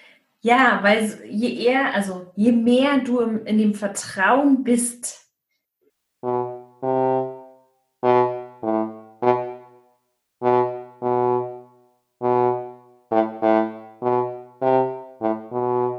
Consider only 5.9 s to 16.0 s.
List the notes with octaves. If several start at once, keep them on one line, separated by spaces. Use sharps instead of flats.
B2
C3
B2
A2
B2
B2
B2
B2
A2
A2
B2
C3
A2
B2